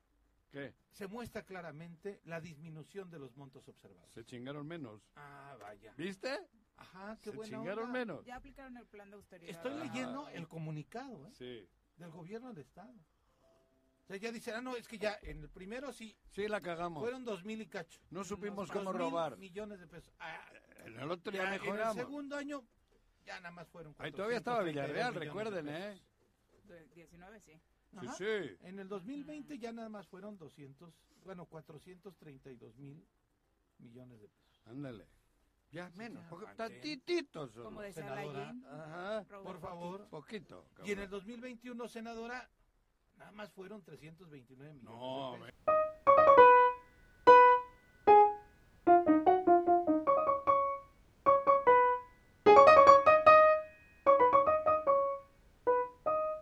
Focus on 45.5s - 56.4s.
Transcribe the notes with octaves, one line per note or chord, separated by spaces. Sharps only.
D#5 D#6
C#5 C#6
D#5 D#6
C#5 C#6
B4 B5
B4 B5
G#4 G#5
F4 F5
D#4 D#5
F#4 F#5
F4 F5
F4 F5
D#4 D#5
C#5 C#6
D#5 D#6
C#5 C#6
C#5 C#6
C#5 C#6
C#5 C#6
B4 B5
G#4 G#5
C#5 C#6
D#5 D#6
C#5 C#6
C#5 C#6
D#5 D#6
D#5 D#6
C#5 C#6
B4 B5
C#5 C#6
D#5 D#6
D#5 D#6
C#5 C#6
B4 B5
D#5 D#6